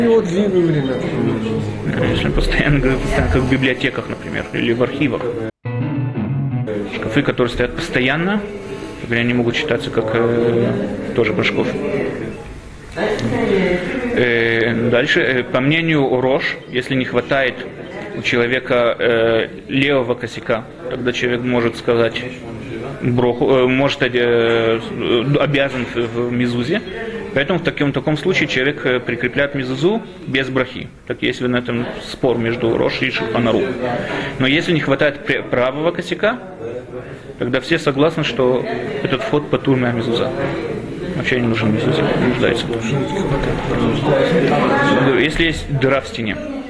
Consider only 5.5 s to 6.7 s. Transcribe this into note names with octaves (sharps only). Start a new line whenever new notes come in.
A#2 B4
D3 B3 C#4 D#4
B2 D3 D4
G2 G#3 A#3 D4 E4 F#4
C#3
B2 B3